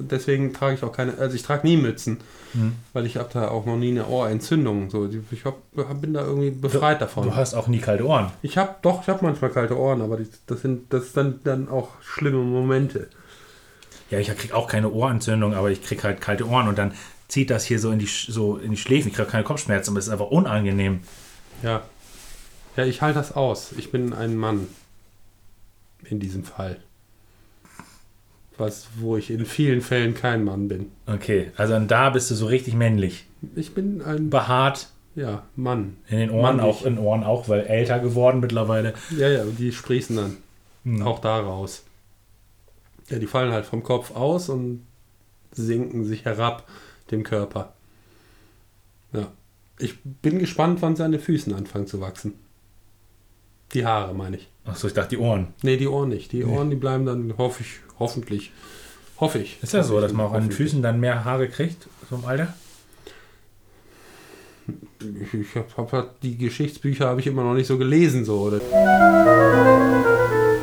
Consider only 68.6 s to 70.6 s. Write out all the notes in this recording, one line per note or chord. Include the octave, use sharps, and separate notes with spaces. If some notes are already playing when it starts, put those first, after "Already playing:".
Already playing: B2
G3 E5
F#5
E4 F5
E5
A#2 D#5
C#5
C4 B4
C5
A#2 C#5
B4
A#2 A#4
B4
D#4 A4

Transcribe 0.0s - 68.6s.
Deswegen trage ich auch keine, also ich trage nie Mützen, Mhm. weil ich habe da auch noch nie eine Ohrentzündung. So, ich hab, bin da irgendwie befreit davon. Du hast auch nie kalte Ohren. Ich habe doch, ich habe manchmal kalte Ohren, aber die, das sind das dann dann auch schlimme Momente. Ja, ich krieg auch keine Ohrentzündung, aber ich krieg halt kalte Ohren und dann zieht das hier so in die, so in die Schläfen. Ich krieg keine Kopfschmerzen, aber es ist einfach unangenehm. Ja. Ja, ich halte das aus. Ich bin ein Mann. In diesem Fall. Was, wo ich in vielen Fällen kein Mann bin. Okay, also da bist du so richtig männlich. Ich bin ein, Behaart ja, Mann. in den Ohren, Mannlich. auch in Ohren auch, weil älter geworden mittlerweile. Ja, ja, die sprießen dann Hm. auch da raus. Ja, die fallen halt vom Kopf aus und sinken sich herab dem Körper. Ja. Ich bin gespannt, wann seine Füßen anfangen zu wachsen. Die Haare, meine ich. Achso, ich dachte die Ohren. Nee, die Ohren nicht. Die Ohren, die bleiben dann, hoffe ich, hoffentlich. Hoffe ich. Ist ja so, dass man auch an den. Füßen dann mehr Haare kriegt, so im Alter? Ich, ich hab, hab, die Geschichtsbücher habe ich immer noch nicht so gelesen, so, oder